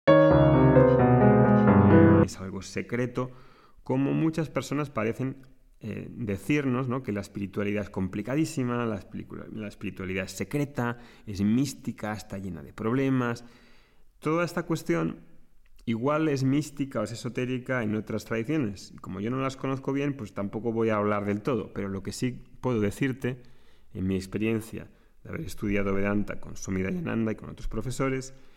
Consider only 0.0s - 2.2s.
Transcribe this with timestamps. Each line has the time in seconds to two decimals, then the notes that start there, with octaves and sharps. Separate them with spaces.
0.07 D#3 C#5
0.30 C#2
0.53 C3
0.75 B3 C5
0.99 B2
1.21 G#3
1.45 G#3
1.67 G2
1.90 E3